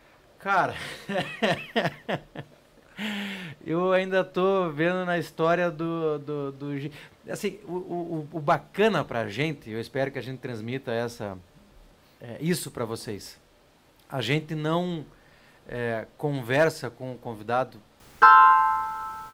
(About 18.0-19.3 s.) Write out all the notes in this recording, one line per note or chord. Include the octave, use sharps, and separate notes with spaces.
A5 C6 E6 F6 G6